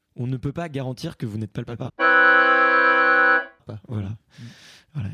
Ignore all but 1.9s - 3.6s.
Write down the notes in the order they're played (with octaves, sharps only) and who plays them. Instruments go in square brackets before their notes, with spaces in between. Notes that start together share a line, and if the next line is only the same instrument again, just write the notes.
[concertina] C4 E4 B4 C#5 G5 F#6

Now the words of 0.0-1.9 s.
on ne peut pas garantir que vous n'êtes pas le papa.